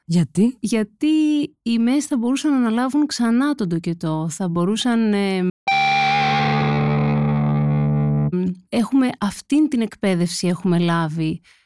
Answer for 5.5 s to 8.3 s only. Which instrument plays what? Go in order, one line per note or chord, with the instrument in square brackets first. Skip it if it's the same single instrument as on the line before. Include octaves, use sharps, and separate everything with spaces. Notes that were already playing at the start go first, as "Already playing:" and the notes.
[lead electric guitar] D2 G5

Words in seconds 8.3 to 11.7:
έχουμε αυτήν την εκπαίδευση έχουμε λάβει.